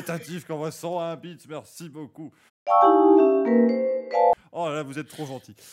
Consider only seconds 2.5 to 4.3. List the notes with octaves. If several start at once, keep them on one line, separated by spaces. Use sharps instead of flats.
D5 F5 G5 A5 C#6 E6
D#4 E4 G4 G#5
C#4 G4 E5
A#3 A#4 B4
C5
B4 C5 D5 F5 G#5 A5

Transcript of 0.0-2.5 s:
Étatif qu'on voit 101 bits, merci beaucoup.